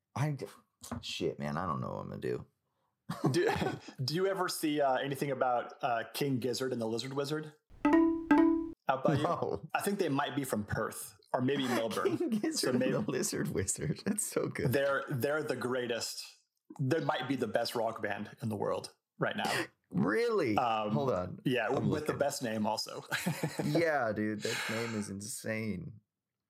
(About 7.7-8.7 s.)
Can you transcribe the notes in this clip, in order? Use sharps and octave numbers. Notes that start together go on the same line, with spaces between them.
D4
E4
D4
E4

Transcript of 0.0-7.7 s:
I shit, man. I don't know what I'm gonna do. do, do you ever see uh, anything about uh, King Gizzard and the Lizard Wizard